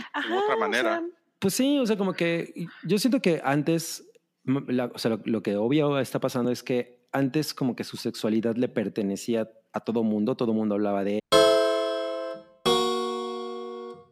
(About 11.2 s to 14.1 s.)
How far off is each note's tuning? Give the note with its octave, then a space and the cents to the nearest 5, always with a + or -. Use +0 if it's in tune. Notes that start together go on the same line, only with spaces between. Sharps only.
E4 +0 A4 -30 C5 +0
A#3 +20 F#4 +0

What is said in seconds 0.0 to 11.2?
Ajá, u otra o manera. sea, Pues sí, o sea, como que yo siento que antes, la- o sea, lo, lo que obvio está pasando es que antes como que su sexualidad le pertenecía a todo mundo, todo mundo hablaba de